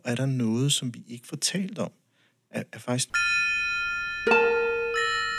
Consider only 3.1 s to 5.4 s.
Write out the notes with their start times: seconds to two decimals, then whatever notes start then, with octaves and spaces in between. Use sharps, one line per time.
3.14 F6 A6 D#7
4.27 A#4 A5
4.94 E6 A6 A#6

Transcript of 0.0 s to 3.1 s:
er der noget, som vi ikke får talt om? Er, er faktisk